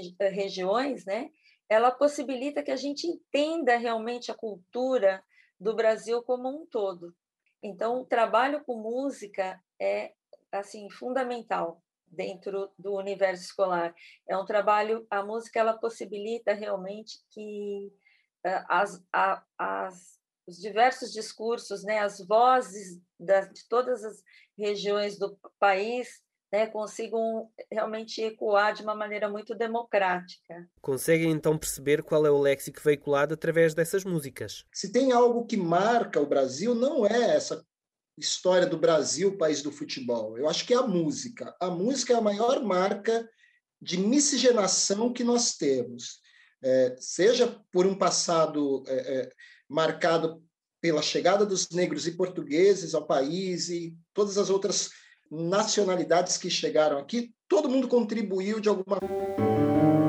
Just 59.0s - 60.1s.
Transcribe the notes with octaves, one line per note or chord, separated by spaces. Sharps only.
G3
G3
A2 A3
D3 D4
D#3 D#4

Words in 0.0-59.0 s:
regiões, né? Ela possibilita que a gente entenda realmente a cultura do Brasil como um todo. Então, o trabalho com música é assim fundamental dentro do universo escolar. É um trabalho, a música ela possibilita realmente que uh, as, as, os diversos discursos, né, as vozes da, de todas as regiões do país né, consigam realmente ecoar de uma maneira muito democrática. Conseguem então perceber qual é o léxico veiculado através dessas músicas? Se tem algo que marca o Brasil, não é essa história do Brasil, país do futebol. Eu acho que é a música. A música é a maior marca de miscigenação que nós temos. É, seja por um passado é, é, marcado pela chegada dos negros e portugueses ao país e todas as outras nacionalidades que chegaram aqui, todo mundo contribuiu de alguma